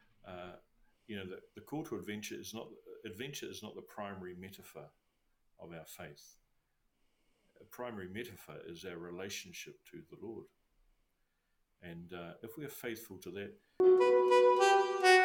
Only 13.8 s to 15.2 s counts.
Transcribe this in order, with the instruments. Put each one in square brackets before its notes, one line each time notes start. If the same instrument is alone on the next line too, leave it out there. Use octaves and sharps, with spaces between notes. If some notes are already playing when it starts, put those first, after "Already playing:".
Already playing: [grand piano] F#4
[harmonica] B4
B4
G4
F#4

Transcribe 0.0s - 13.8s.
uh, you know, the, the call to adventure is not adventure is not the primary metaphor of our faith. A primary metaphor is our relationship to the Lord. And uh, if we are faithful to that,